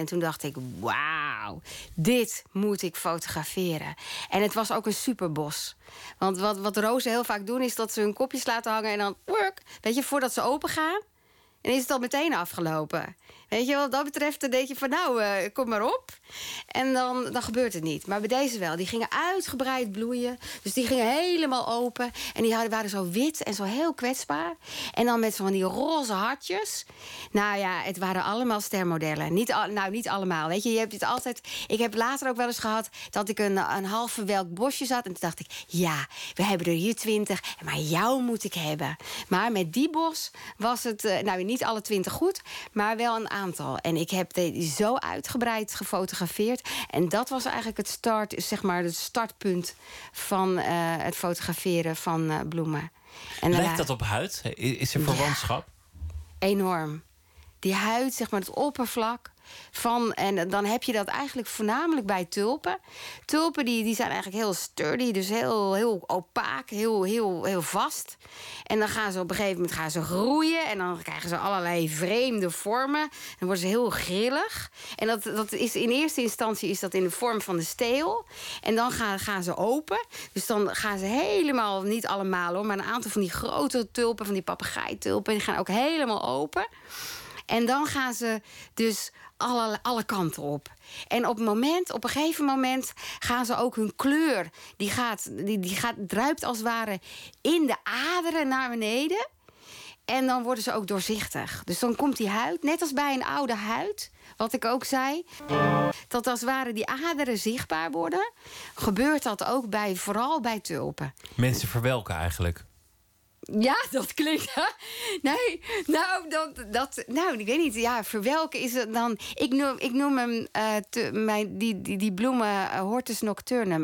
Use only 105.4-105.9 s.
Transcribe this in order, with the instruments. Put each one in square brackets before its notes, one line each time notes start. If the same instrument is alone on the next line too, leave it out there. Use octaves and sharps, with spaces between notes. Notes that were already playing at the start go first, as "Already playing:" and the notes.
Already playing: [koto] D4
[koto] D3 F3 G#3 [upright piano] D5
[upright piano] C5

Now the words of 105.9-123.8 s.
dat als het ware die aderen zichtbaar worden. Gebeurt dat ook bij, vooral bij tulpen. Mensen verwelken eigenlijk. Ja, dat klinkt. Nee, nou, dat, dat, nou, ik weet niet. Ja, verwelken is het dan. Ik noem, ik noem hem te, mijn, die, die, die bloemen uh, Hortus Nocturnum.